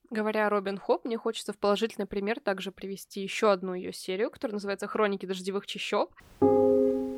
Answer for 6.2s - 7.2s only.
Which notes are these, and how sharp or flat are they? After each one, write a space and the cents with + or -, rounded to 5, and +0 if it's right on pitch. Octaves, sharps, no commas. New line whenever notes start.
C4 +0 G#4 -15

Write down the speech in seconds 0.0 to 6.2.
Говоря о Робин Хоп, мне хочется в положительный пример также привести еще одну ее серию, которая называется «Хроники дождевых чащоб».